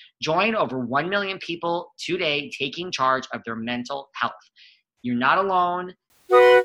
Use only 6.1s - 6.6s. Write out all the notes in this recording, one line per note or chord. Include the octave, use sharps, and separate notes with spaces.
F#4 B4 D#6
C6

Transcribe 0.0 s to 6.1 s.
Join over 1 million people today taking charge of their mental health. You're not alone.